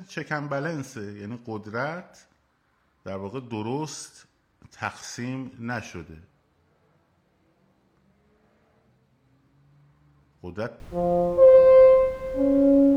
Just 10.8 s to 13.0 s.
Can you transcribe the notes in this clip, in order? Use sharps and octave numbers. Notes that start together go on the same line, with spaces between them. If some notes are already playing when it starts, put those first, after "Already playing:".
F3
C5
C#4